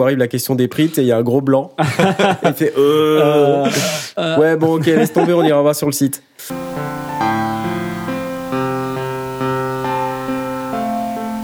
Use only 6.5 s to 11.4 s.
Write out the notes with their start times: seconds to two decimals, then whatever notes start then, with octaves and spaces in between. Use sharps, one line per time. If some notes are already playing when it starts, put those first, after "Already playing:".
Already playing: D3 F3 C4
6.76 D3
7.09 A5
7.21 A2 G5
7.64 F3
8.08 C4
8.52 C3
8.96 C3
9.40 C3
9.84 C4 A5
10.28 C4
10.73 A3 F5
11.16 A3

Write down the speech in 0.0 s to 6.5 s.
arrive la question des prix, il y a un gros blanc. il fait euh... Euh, ouais bon ok laisse tomber, on ira voir sur le site.